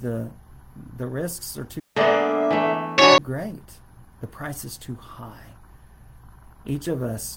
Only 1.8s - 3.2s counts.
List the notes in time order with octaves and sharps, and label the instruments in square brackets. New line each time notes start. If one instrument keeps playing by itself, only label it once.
[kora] D3 B3 [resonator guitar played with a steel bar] G#3 A#3 D5 [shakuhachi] E5
[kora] E3 A3
[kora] B2 E3 [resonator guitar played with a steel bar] B3 D4 G#5 [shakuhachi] F#4 [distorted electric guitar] C#5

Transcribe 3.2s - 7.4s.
great, the price is too high. Each of us,